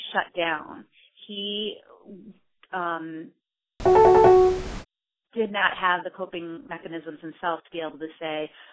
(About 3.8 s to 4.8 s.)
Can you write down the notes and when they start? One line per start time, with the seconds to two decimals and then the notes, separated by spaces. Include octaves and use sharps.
3.85 F#4
3.95 A4
4.05 F#4
4.15 A4
4.24 F#4